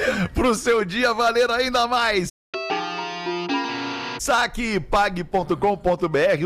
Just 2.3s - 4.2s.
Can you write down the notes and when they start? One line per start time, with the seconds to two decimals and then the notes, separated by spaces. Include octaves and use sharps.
2.54 G4 E5
2.70 F3 D#4 G#4 G5
2.98 A#5
3.26 F4
3.49 A#3 C#4 G#4 B5
3.65 B2 A#3